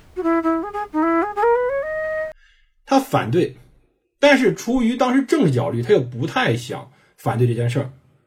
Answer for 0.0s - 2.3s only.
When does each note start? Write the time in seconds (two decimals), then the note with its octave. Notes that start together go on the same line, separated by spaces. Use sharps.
0.16 F#4
0.23 E4
0.43 E4
0.63 G#4
0.73 G#4
0.93 D#4
1.02 E4
1.22 G#4
1.36 G#4
1.43 A#4
1.55 B4
1.69 C#5
1.82 D#5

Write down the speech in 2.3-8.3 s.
他反对。但是出于当时政治角虑，他又不太想反对这件事儿。